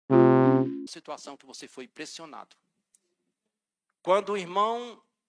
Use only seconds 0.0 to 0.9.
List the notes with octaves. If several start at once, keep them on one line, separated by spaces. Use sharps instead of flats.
C3 A3 F4
C#4